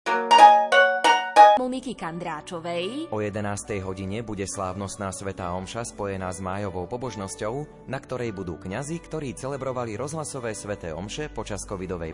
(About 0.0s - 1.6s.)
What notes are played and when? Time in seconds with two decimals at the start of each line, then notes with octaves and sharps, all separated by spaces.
0.06 F#3 A#3
0.31 A#5
0.38 D#5 G#5
0.72 C#5 F#5
1.04 F#5 A#5
1.36 D#5 G#5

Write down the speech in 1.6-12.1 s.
Moniky Kandráčovej. O 11. hodine bude slávnostná svetá omša spojená s májovou pobožnosťou, na ktorej budú kňazi, ktorí celebrovali rozhlasové sveté omše počas covidovej